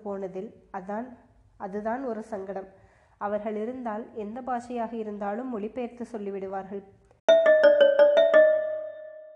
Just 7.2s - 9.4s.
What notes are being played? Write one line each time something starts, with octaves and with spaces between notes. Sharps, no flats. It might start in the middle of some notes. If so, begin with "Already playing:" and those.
E5
D#5
D5
C#5
D5
E5
D#5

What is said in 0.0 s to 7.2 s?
போனதில் அதான் அதுதான் ஒரு சங்கடம். அவர்கள் இருந்தால் எந்த பாஷையாக இருந்தாலும் மொழிபெயர்த்து சொல்லிவிடுவார்கள்